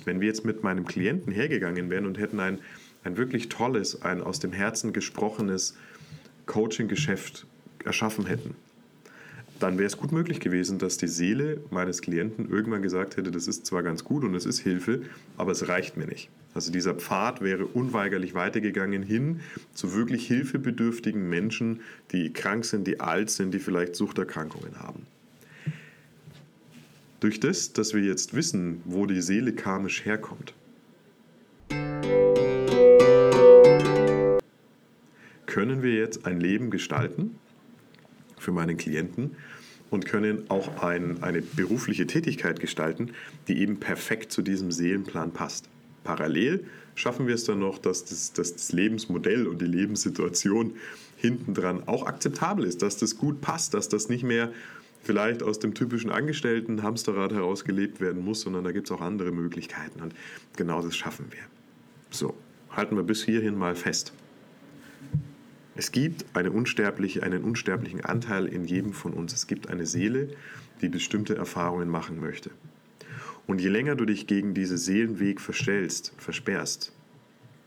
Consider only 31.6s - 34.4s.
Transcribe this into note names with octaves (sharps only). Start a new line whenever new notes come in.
D3 A4 C5
G3 B3
C3
F#3 B3
C3 B4 D5
F#3 B3 B4 D5
D3 A4 C5
C5
G4 B4
A3
B4 D5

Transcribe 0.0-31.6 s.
Wenn wir jetzt mit meinem Klienten hergegangen wären und hätten ein, ein wirklich tolles, ein aus dem Herzen gesprochenes Coaching-Geschäft erschaffen hätten, dann wäre es gut möglich gewesen, dass die Seele meines Klienten irgendwann gesagt hätte, das ist zwar ganz gut und es ist Hilfe, aber es reicht mir nicht. Also dieser Pfad wäre unweigerlich weitergegangen hin zu wirklich hilfebedürftigen Menschen, die krank sind, die alt sind, die vielleicht Suchterkrankungen haben. Durch das, dass wir jetzt wissen, wo die Seele karmisch herkommt,